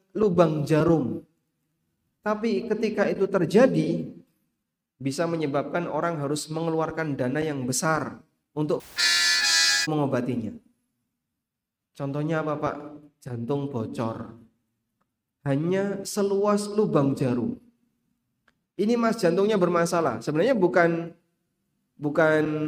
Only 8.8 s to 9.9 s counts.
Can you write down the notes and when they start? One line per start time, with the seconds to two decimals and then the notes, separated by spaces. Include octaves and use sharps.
8.97 B3 C4 F4 A#4 B4
9.40 B3 E4 F4 G#5